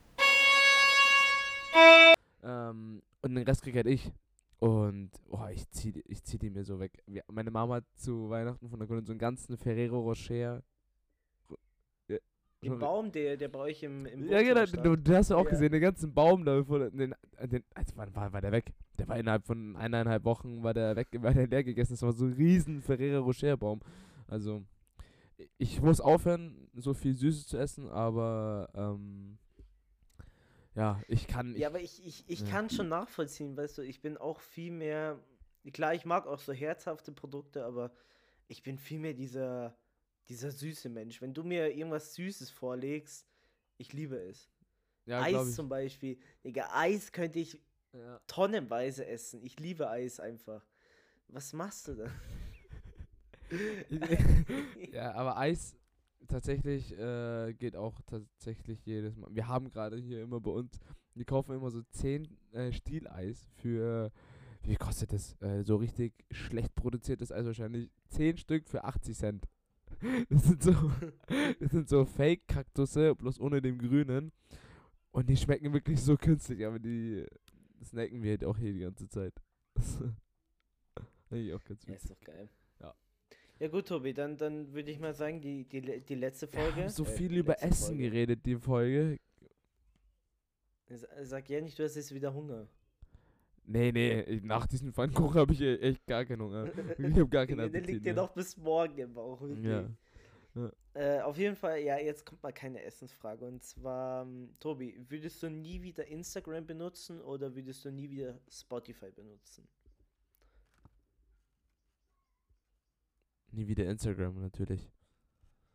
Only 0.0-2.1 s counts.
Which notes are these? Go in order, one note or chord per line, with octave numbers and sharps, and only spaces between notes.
C#5
E4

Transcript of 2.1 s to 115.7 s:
ähm, und den Rest krieg halt ich. Und oh, ich zieh, die- ich zieh die mir so weg. Meine Mama hat zu Weihnachten von der Kundin so einen ganzen Ferrero Rocher. Den Baum, der, der bei euch im, im ja, genau, du, du hast ja auch Ja. gesehen, den ganzen Baum da von den, den also wann war, war der weg? Der war innerhalb von eineinhalb Wochen war der weg, war der leer gegessen. Das war so ein riesen Ferrero Rocher Baum. Also ich muss aufhören, so viel Süßes zu essen, aber ähm, ja, ich kann. Ich, Ja, aber ich, ich, ich Ja. kann schon nachvollziehen, weißt du, ich bin auch viel mehr, klar, ich mag auch so herzhafte Produkte, aber ich bin viel mehr dieser, dieser süße Mensch. Wenn du mir irgendwas Süßes vorlegst, ich liebe es. ja, Eis zum Beispiel. Digga, Eis könnte ich Ja. tonnenweise essen. Ich liebe Eis einfach. Was machst du da? ja, aber Eis tatsächlich äh, geht auch tatsächlich jedes Mal. Wir haben gerade hier immer bei uns, wir kaufen immer so 10 äh, Stieleis für, wie kostet das? Äh, so richtig schlecht produziertes Eis wahrscheinlich. 10 Stück für 80 Cent. Das sind so, das sind so Fake-Kaktusse, bloß ohne dem Grünen. Und die schmecken wirklich so künstlich, aber die snacken wir halt auch hier die ganze Zeit. Eigentlich auch ganz Ja, ist doch geil. Ja. Ja gut, Tobi, dann, dann würde ich mal sagen, die, die, die letzte Wir Folge. haben so äh, viel die über Essen Folge. geredet, die Folge. Sa- Sag ja nicht, du hast jetzt wieder Hunger. Nee, nee, nach diesem Pfannkuchen habe ich e- echt gar keinen Hunger. Ich habe gar keinen Der Appetit liegt dir noch bis morgen im Bauch. wirklich. Ja. Äh, auf jeden Fall, ja, jetzt kommt mal keine Essensfrage. Und zwar, ähm, Tobi, würdest du nie wieder Instagram benutzen oder würdest du nie wieder Spotify benutzen? Nie wieder Instagram, natürlich.